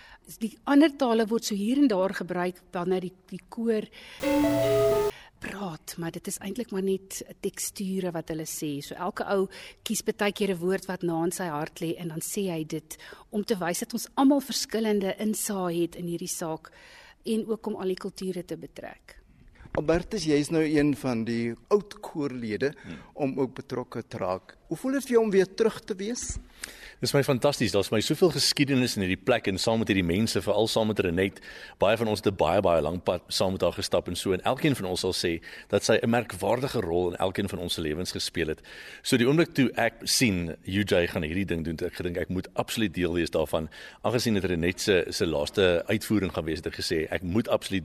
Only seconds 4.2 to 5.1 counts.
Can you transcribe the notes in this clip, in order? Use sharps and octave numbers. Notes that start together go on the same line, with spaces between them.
D4 C5 C#5
B2 E5
G#4
G#4 A4 A5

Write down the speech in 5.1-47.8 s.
praat, maar dit is eintlik maar net teksture wat hulle sê. So elke ou kies baie keer 'n woord wat na in sy hart lê en dan sê hy dit om te wys dat ons almal verskillende insaai het in hierdie saak en ook om al die kulture te betrek. Albertus, jy's nou een van die oud koorlede hmm. om ook betrokke te raak. Hoe voel dit vir jou om weer terug te wees? Dis my fantasties. Daar's my soveel geskiedenis in hierdie plek en saam met hierdie mense, veral saam met Renet. Baie van ons het 'n baie baie lang pad saam met haar gestap en so en elkeen van ons sal sê dat sy 'n merkwaardige rol in elkeen van ons se lewens gespeel het. So die oomblik toe ek sien UJ gaan hierdie ding doen, ek gedink ek moet absoluut deel wees daarvan. Aangesien dit Renet se se laaste uitvoering gaan wees, het ek gesê ek moet absoluut